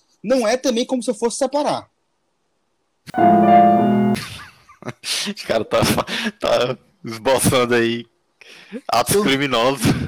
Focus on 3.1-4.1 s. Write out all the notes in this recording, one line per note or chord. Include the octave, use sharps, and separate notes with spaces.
F#5
A2 F3 G#3 F5
D5
F5
B2 G#3